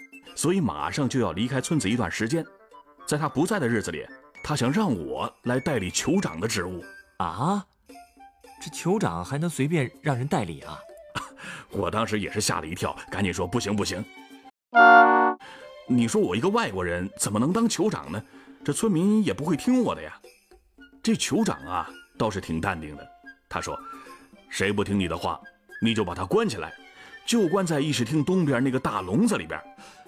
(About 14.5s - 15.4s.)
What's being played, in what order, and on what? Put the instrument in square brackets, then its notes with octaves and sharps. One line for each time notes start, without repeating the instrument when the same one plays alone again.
[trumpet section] A#3 D4 F#4 F5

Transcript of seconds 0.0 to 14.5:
所以马上就要离开村子一段时间，在他不在的日子里，他想让我来代理酋长的职务啊！这酋长还能随便让人代理啊？我当时也是吓了一跳，赶紧说不行不行，